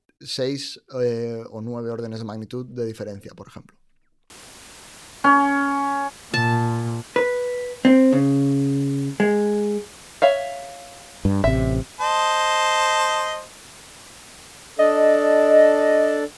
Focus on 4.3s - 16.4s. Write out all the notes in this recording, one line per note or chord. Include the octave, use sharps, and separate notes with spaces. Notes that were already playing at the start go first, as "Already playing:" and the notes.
C#4
A#2 A5
B4
C4
C#3
G#3
C#5 E5 F5
G2
A1 C3 E5
C5 D#5 A5
D4 A4 D5 D#5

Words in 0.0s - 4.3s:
6 o 9 órdenes de magnitud de diferencia, por ejemplo.